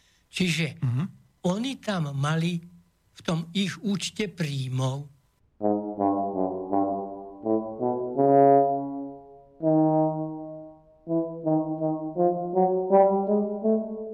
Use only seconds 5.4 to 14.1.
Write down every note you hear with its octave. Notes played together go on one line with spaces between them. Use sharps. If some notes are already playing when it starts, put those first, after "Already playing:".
G#2
G2
F#2
G2
A2
B2
C#3
D#3
E3
D#3
D#3
F3
F#3
G3
G#3
A3